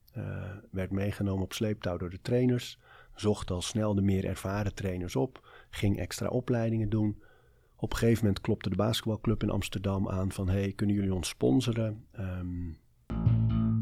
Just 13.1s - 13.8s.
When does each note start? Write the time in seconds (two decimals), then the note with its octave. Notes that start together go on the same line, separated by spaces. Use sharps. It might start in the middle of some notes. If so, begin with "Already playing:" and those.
Already playing: A1 A#3
13.26 A2
13.49 A1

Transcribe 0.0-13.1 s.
Uh, werd meegenomen op sleeptouw door de trainers. Zocht al snel de meer ervaren trainers op. Ging extra opleidingen doen. Op een gegeven moment klopte de basketbalclub in Amsterdam aan van... hey, kunnen jullie ons sponsoren? Ehm,